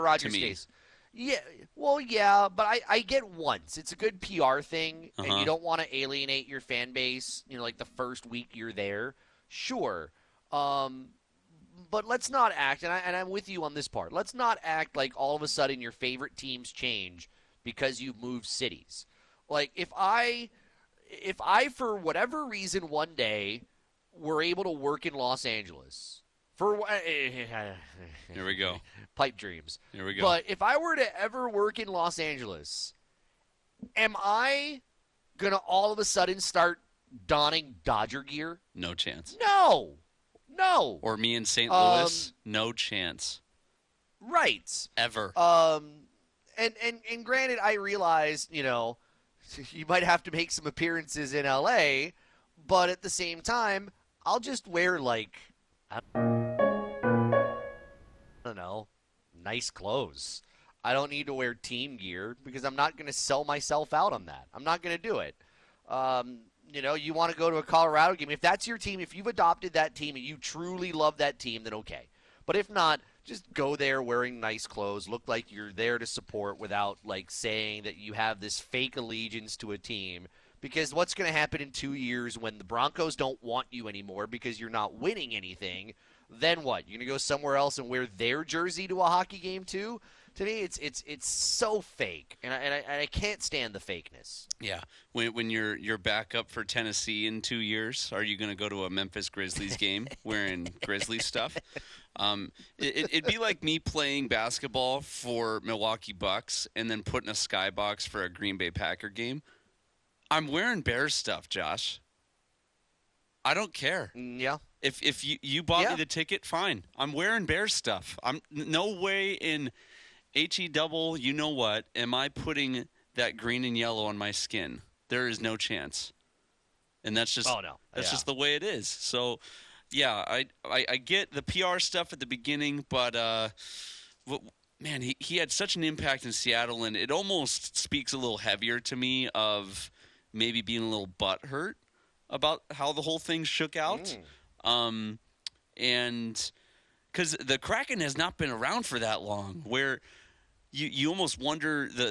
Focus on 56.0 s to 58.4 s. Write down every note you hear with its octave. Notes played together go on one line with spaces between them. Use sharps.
A#2 D#5
G#3 C#5
A#2 B4
C#5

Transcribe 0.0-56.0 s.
Rodgers' case. Yeah, well, yeah, but I, I get once. It's a good PR thing, and Uh-huh. you don't want to alienate your fan base. You know, like the first week you're there, sure. Um, but let's not act, and, I, and I'm with you on this part. Let's not act like all of a sudden your favorite teams change because you've moved cities. Like if I, if I for whatever reason one day were able to work in Los Angeles for Here we go. pipe dreams. Here we go. But if I were to ever work in Los Angeles, am I gonna all of a sudden start donning Dodger gear? No chance. No, no. Or me in St. Um, Louis? No chance. right. Ever. Um, and and and granted, I realize you know you might have to make some appearances in L.A., but at the same time, I'll just wear like I